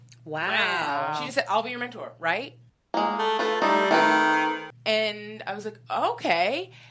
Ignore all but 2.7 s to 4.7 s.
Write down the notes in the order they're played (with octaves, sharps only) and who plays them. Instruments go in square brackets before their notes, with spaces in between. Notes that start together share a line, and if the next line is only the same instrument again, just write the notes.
[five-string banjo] G#3 A#3
[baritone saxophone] A3
[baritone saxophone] A3 [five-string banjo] F4 B4
[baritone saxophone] G3 [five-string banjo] A3 D#4 A4
[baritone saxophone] D#3 [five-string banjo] A3 C4 B4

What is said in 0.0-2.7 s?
Wow. She just said, "I'll be your mentor," right?